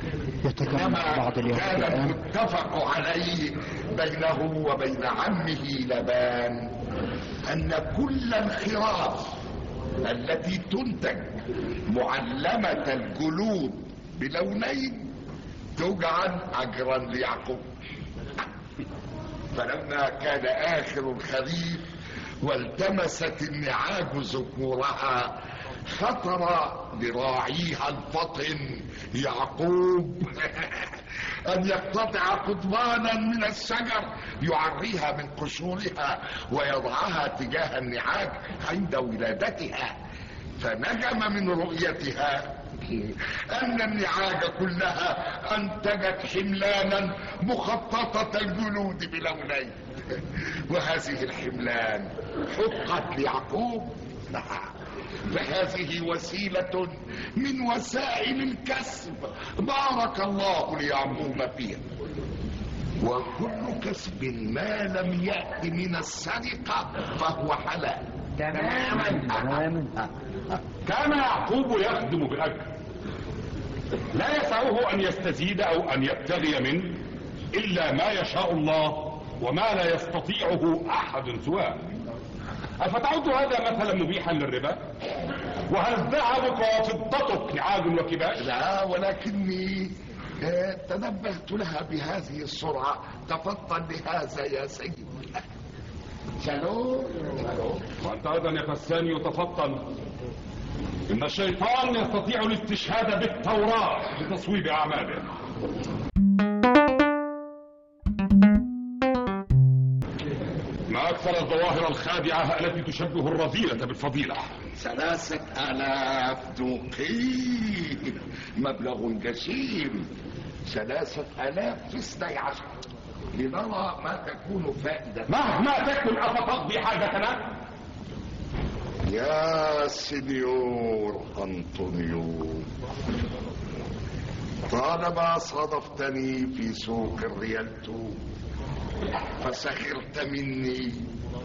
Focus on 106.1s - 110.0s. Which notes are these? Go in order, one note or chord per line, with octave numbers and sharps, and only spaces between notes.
G3
G#3
B3
D4
C4
D4
G#3
G3
G3
G#3
B3
C4
B3
G3
C3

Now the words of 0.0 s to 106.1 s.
يتكلم بعض اليهود كان الآن. المتفق عليه بينه وبين عمه لبان أن كل الخراف التي تنتج معلمة الجلود بلونين تجعل أجرا ليعقوب. فلما كان آخر الخريف والتمست النعاج ذكورها خطر لراعيها الفطن يعقوب. أن يقتطع قضبانا من الشجر يعريها من قشورها ويضعها تجاه النعاج عند ولادتها. فنجم من رؤيتها أن النعاج كلها أنتجت حملانا مخططة الجلود بلونين. وهذه الحملان حقت ليعقوب نعم فهذه وسيلة من وسائل الكسب. بارك الله ليعقوب فيها. وكل كسب ما لم يأت من السرقة فهو حلال. تماما. كان يعقوب يخدم بأجر لا يسعه أن يستزيد أو أن يبتغي منه إلا ما يشاء الله وما لا يستطيعه أحد سواه. أفتعد هذا مثلا مبيحا للربا؟ وهل ذهبك وفضتك نعاج وكباش؟ لا ولكني تنبهت لها بهذه السرعة تفضل بهذا يا سيدي شالوم وأنت أيضا يا فساني يتفطن. إن الشيطان يستطيع الاستشهاد بالتوراة لتصويب أعماله.